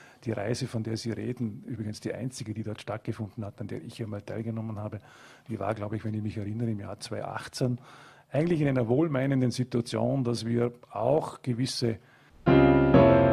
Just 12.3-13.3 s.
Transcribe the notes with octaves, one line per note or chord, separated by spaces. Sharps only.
C#2 C#3 G3 C4 F4
F2 C3 F3 A#3 E4 C#5
C5